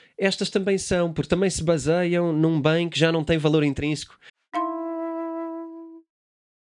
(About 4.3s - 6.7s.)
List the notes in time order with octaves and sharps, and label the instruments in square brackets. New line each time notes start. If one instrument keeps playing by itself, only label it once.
[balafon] D#4 F5 C6 [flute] E4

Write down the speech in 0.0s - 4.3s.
estas também são, porque também se baseiam num bem que já não tem valor intrínseco,